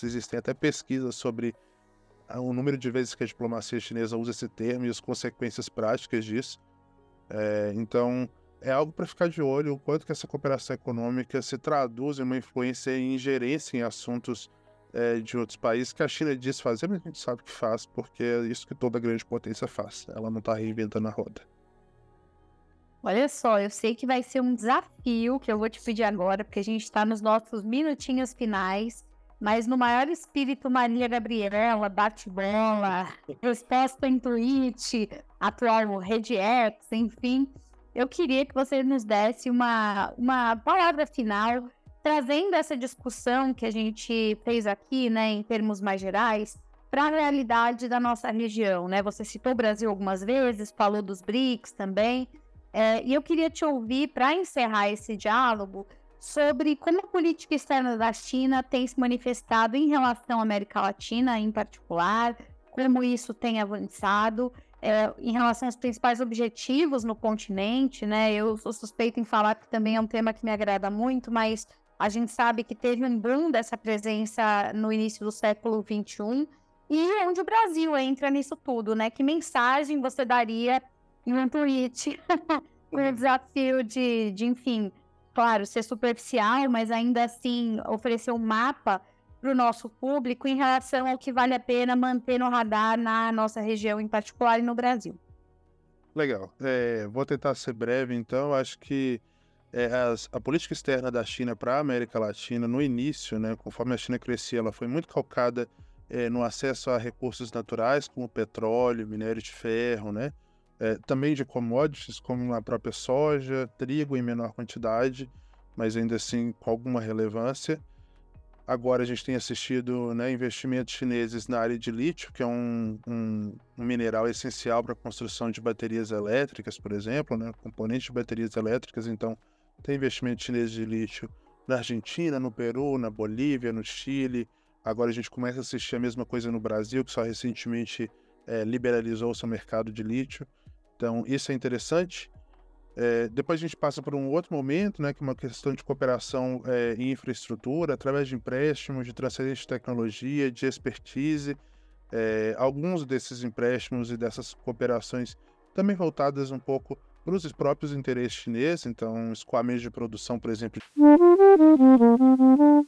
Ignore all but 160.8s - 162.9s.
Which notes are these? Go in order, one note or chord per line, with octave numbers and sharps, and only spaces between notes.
D4
F4
G4
D#4
C4
A#3
C4
C4
D4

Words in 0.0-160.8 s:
Existem até pesquisas sobre o número de vezes que a diplomacia chinesa usa esse termo e as consequências práticas disso. É, então, é algo para ficar de olho o quanto que essa cooperação econômica se traduz em uma influência e ingerência em assuntos é, de outros países que a China diz fazer, mas a gente sabe que faz, porque é isso que toda grande potência faz. Ela não está reinventando a roda. Olha só, eu sei que vai ser um desafio que eu vou te pedir agora, porque a gente está nos nossos minutinhos finais mas no maior espírito Maria Gabriela, bate-bola, resposta em tweet, atual Rede X, enfim, eu queria que você nos desse uma, uma palavra final, trazendo essa discussão que a gente fez aqui, né, em termos mais gerais, para a realidade da nossa região, né? Você citou o Brasil algumas vezes, falou dos BRICS também, é, e eu queria te ouvir para encerrar esse diálogo sobre como a política externa da China tem se manifestado em relação à América Latina, em particular, como isso tem avançado é, em relação aos principais objetivos no continente, né? Eu sou suspeita em falar que também é um tema que me agrada muito, mas a gente sabe que teve um boom dessa presença no início do século XXI e onde o Brasil entra nisso tudo, né? Que mensagem você daria em um tweet o desafio de, de, enfim, claro, ser superficial, mas ainda assim oferecer um mapa para o nosso público em relação ao que vale a pena manter no radar na nossa região em particular e no Brasil. Legal. É, vou tentar ser breve, então. Acho que é, as, a política externa da China para a América Latina, no início, né, conforme a China crescia, ela foi muito calcada é, no acesso a recursos naturais, como petróleo, minério de ferro, né? É, também de commodities, como a própria soja, trigo em menor quantidade, mas ainda assim com alguma relevância. Agora a gente tem assistido né, investimentos chineses na área de lítio, que é um, um, um mineral essencial para a construção de baterias elétricas, por exemplo, né, componentes de baterias elétricas. Então, tem investimento chinês de lítio na Argentina, no Peru, na Bolívia, no Chile. Agora a gente começa a assistir a mesma coisa no Brasil, que só recentemente é, liberalizou seu mercado de lítio. Então, isso é interessante. É, depois a gente passa por um outro momento, né, que é uma questão de cooperação é, em infraestrutura, através de empréstimos, de transferência de tecnologia, de expertise. É, alguns desses empréstimos e dessas cooperações também voltadas um pouco para os próprios interesses chineses, então escoamento de produção, por exemplo,